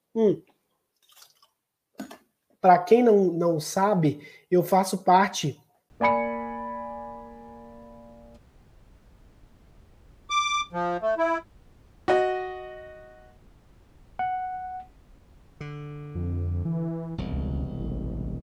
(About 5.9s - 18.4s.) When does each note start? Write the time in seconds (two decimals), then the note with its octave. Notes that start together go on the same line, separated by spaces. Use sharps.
6.00 A#3 D5 G#5 B5 C#7
10.30 D6
10.73 F3
11.02 A3
11.18 E4
12.08 F#4 D#5
14.19 F#5
15.61 D3
16.15 F2
16.65 E3
17.18 E1 C2
17.33 C#2
17.80 A1